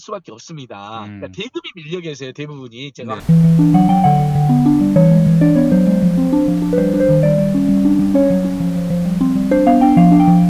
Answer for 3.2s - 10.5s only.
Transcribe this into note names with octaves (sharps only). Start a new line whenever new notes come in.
E3
E3
D4
F#3 F#5
F#3 G5
D3 F#5
D3
D3
B3
D4
G3
E3 C#5
G#3
E3
D4 D5
B3 C#5
F#3 C5
G#3
F3
C4
D4
F3
D4
B4
G3 C5
D4
C5
D#3
G3 D5
G3
C#4
G3
D4
G3
C#4 C#5
F#3
C#4
F3
F3
F3
G3
C4
G3
D4 C5
B3 F5
D4 G5
F3 F5
D4
G5
F3